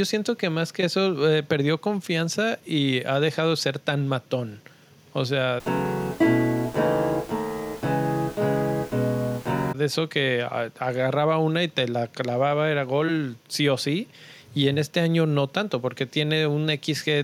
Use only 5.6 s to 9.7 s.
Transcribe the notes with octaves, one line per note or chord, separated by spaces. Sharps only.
E2 C#3 F#3 A3 C#4
B2 A3 C#4 E4
D#2 C#3 E3 A3 D#4
D#2 D#3 A3
C#3 E3 G#3
C#3 E3 G#3
B2 G#3 C#4
D#2 C#3 F#3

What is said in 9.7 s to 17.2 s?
de eso que agarraba una y te la clavaba, era gol sí o sí. Y en este año no tanto, porque tiene un XG